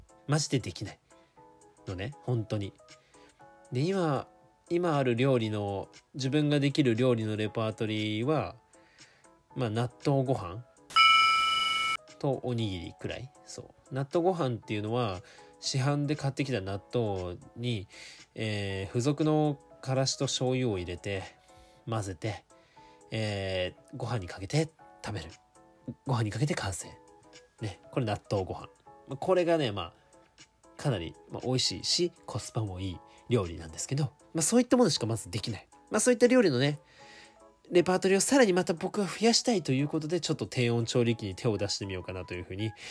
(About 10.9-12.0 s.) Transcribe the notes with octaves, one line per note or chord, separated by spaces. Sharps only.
E6 C#7 D7 F#7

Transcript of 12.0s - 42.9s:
とおにぎりくらい。そう。納豆ご飯っていうのは、市販で買ってきた納豆に、えー、付属のからしと醤油を入れて、混ぜて、えー、ご飯にかけて食べる。ご飯にかけて完成。ね。これ納豆ご飯。まこれがね、まあ、かなり、まあ、美味しいし、コスパもいい料理なんですけど、まあそういったものしかまずできない。まあそういった料理のね、レパートリーをさらにまた僕は増やしたいということで、ちょっと低温調理器に手を出してみようかなというふうに、